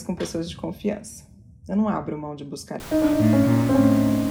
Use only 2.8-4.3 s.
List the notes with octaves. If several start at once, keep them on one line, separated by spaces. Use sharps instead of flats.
D#4
D4
D#4
A2
C#4
A#2
C4
A2 C#4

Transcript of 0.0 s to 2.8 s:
com pessoas de confiança. Eu não abro mão de buscar